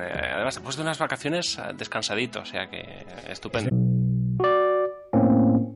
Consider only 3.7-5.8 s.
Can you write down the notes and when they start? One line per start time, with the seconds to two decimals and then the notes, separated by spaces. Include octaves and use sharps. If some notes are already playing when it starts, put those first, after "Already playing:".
3.71 B1
4.40 F#4 D5
5.13 A2 A#3 C4 C#4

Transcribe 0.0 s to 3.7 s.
Eh, Además, he puesto unas vacaciones eh, descansadito, o sea que Es estupendo.